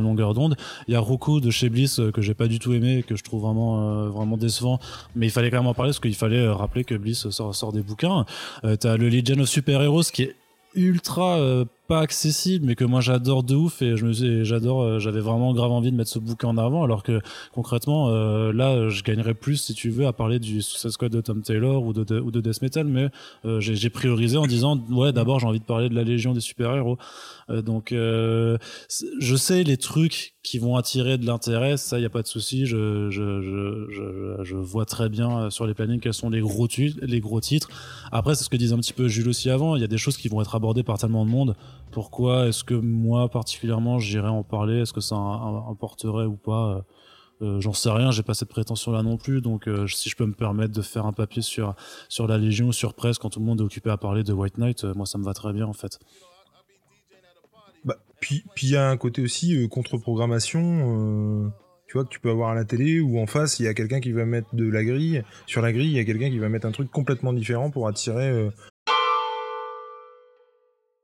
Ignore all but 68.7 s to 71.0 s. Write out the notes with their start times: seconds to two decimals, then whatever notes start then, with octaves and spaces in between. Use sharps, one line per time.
68.87 A4 B4 C6 D6